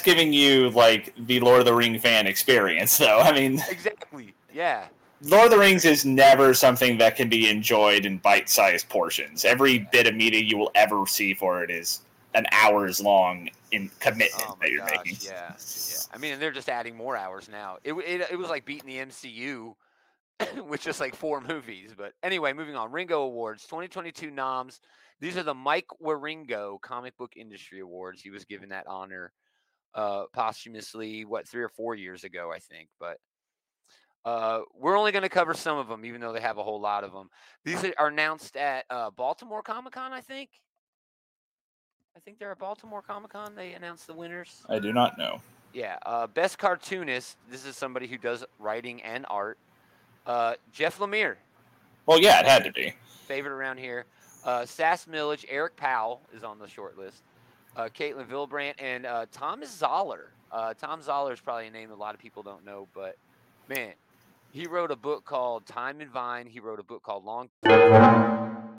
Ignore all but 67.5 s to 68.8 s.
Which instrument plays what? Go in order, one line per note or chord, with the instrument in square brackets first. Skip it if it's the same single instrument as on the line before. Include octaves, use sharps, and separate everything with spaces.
[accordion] A2 [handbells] E4 A#4
[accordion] A2
[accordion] A#2 [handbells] A3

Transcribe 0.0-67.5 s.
giving you like the Lord of the Ring fan experience, though. I mean, exactly. Yeah. Lord of the Rings is never something that can be enjoyed in bite-sized portions. Every bit of media you will ever see for it is an hours long in commitment Oh that you're gosh, making. yeah, yeah. I mean, they're just adding more hours now. It, it it was like beating the MCU with just like four movies. But anyway, moving on. Ringo Awards 2022 noms. These are the Mike Wieringo Comic Book Industry Awards. He was given that honor uh, posthumously, what three or four years ago, I think. But uh, we're only going to cover some of them, even though they have a whole lot of them. These are announced at uh, Baltimore Comic Con, I think. I think they're at Baltimore Comic Con. They announced the winners. I do not know. Yeah, uh, best cartoonist. This is somebody who does writing and art. Uh, Jeff Lemire, Well, yeah, it had to be. favorite around here. Uh, Sas Milledge, Eric Powell is on the short list. Uh, Caitlin Villebrandt and uh, Thomas Zahler. Uh, Thom Zahler is probably a name a lot of people don't know, but man, he wrote a book called Time and Vine. He wrote a book called Long